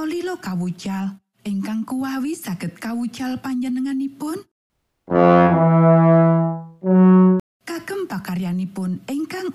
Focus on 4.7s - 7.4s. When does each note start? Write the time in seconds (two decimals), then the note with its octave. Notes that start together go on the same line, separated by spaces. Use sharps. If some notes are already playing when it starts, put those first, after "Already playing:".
5.09 F2
5.50 E3
6.83 F#3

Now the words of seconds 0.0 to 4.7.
lilo kawucal ingkang kuwawi saged kawucal panjenenganipun